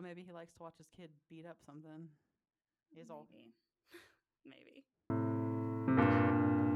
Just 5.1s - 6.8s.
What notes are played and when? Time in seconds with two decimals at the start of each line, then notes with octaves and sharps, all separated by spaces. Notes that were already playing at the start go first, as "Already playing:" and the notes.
Already playing: A2 C3
5.88 C3
5.97 G2 A#2
6.30 G2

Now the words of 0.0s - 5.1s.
Maybe he likes to watch his kid beat up something. He's all Maybe. Maybe.